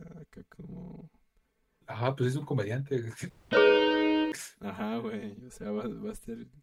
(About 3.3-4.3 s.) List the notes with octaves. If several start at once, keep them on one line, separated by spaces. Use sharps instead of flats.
D#4 G#4 B4 C#5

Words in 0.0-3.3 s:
acá como... Ajá, pues es un comediante.